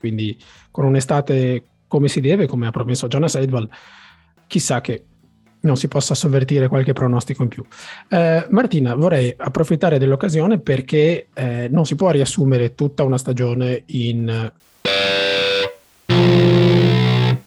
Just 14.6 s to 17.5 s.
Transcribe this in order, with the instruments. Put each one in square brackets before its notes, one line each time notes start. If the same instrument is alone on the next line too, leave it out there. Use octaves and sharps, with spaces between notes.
[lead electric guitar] B4 D5
[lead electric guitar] B1 [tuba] F3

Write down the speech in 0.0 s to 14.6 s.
Quindi con un'estate come si deve, come ha promesso Jonas Edwall, chissà che non si possa sovvertire qualche pronostico in più. Eh, Martina, vorrei approfittare dell'occasione perché eh, non si può riassumere tutta una stagione in